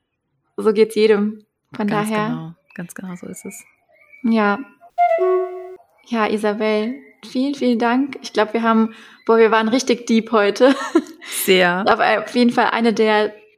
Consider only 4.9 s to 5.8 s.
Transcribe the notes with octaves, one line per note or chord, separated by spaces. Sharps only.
F5
E5
F#4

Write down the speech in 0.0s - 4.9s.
so geht's jedem. Von ganz daher. Genau, ganz genau so ist es. Ja,